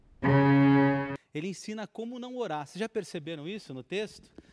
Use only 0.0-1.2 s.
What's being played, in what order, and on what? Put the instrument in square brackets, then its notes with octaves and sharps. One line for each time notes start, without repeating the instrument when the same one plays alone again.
[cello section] C#3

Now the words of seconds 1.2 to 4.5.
ele ensina como não orar. Vocês já perceberam isso no texto?